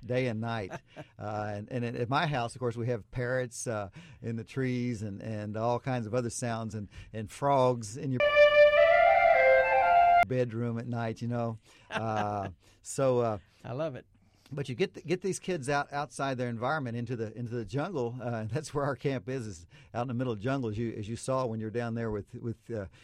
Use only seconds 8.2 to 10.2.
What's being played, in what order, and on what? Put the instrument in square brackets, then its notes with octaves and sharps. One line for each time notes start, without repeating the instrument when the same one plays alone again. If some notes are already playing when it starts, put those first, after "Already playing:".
Already playing: [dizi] D5
E5
F5
G5
F5
E5
C5
A5
G5
F5